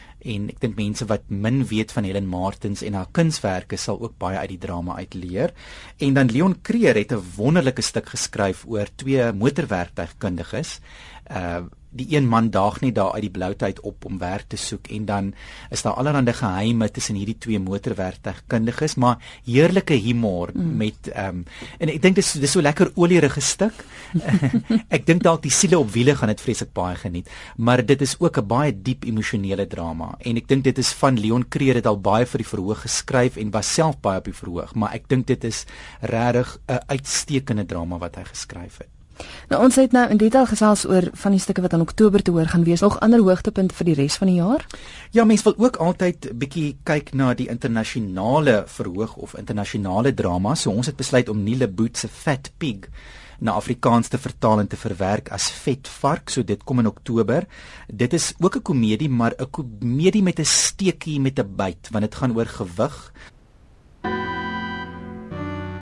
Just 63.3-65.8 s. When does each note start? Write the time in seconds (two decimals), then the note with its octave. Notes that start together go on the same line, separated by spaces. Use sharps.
64.04 F2 A2 B3 F#4 B4 G5 B5 A6
65.31 F#2 D#3 D4 D5